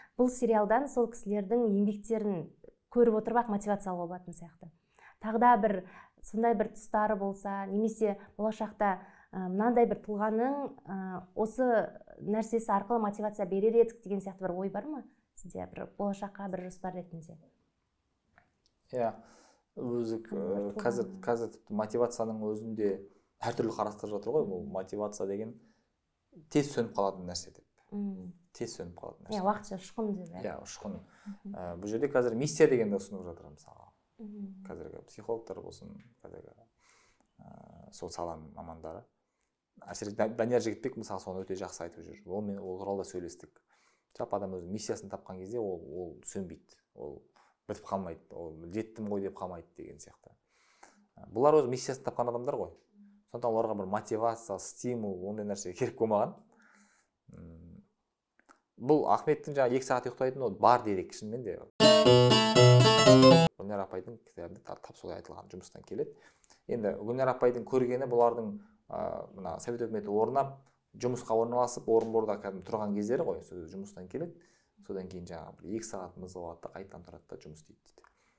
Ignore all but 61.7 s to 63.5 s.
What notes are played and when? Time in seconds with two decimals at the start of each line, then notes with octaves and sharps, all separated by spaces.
61.80 A3 D#4
62.06 B2
62.30 A3 E4
62.56 B2 E5
62.80 A3 E4
62.98 E5
63.06 C3 D#5
63.22 C5
63.31 E3